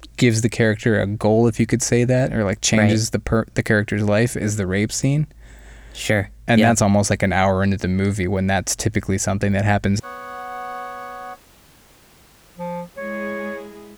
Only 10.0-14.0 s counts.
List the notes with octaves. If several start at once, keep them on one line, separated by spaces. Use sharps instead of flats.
B3 C#5 F#5
F3
G#3 E4 G#4 C#5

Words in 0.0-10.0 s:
gives the character a goal, if you could say that, or like changes right. the per- the character's life, is the rape scene. Sure. And that's almost like an hour into the movie when that's typically something that happens